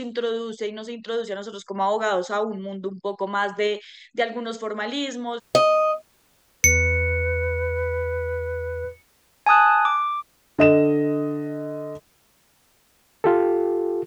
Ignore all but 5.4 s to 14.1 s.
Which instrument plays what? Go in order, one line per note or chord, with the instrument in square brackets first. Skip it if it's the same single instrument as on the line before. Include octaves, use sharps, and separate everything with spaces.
[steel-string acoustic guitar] D#5
[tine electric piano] E2 [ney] B4 [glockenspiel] C#7
[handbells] G#5 A5 D#6 F#6
D6
[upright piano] D3 D#5 E7
[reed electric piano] F4 G4 A4